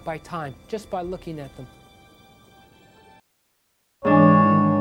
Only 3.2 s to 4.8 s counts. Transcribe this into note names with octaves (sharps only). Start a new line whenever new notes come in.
G#2 E3 G#3 D4 C#5
D#3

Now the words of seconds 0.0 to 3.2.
by time just by looking at them.